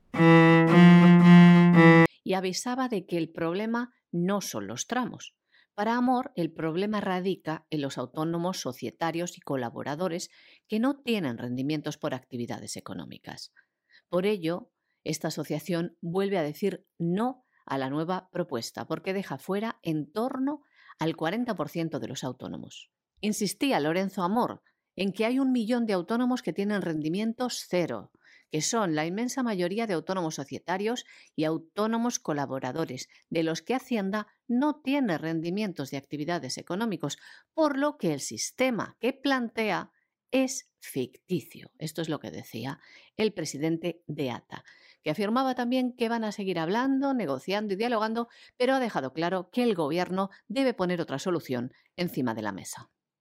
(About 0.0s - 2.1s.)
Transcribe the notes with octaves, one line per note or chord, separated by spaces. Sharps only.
E3
F3
F3
E3